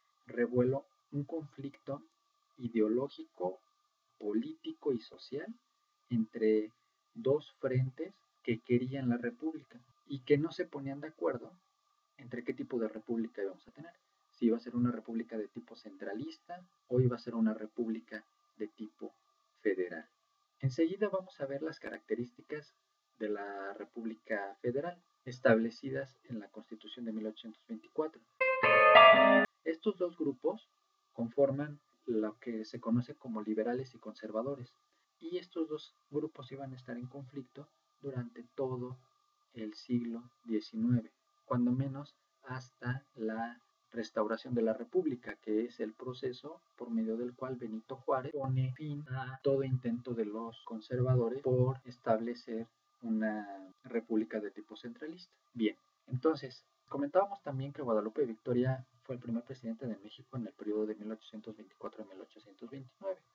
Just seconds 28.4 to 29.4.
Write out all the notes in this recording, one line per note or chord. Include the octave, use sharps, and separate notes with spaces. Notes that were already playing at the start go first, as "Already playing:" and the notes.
C5
A4 C5 C#5 D#5
E5 F5 G#5 A#5 D6
G#3 C4 D5